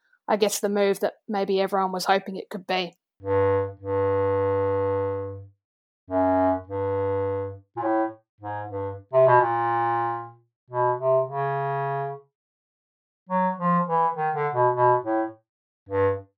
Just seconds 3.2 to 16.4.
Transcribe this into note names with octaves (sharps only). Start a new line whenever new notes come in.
G2
G2
F#2
G2
A#2
A2
G#2
G2
C3
B2
A#2
B2
C3
C#3
F#3
F3
E3
D#3
D3
B2
B2
A2
G2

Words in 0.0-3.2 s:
I guess, the move that maybe everyone was hoping it could be.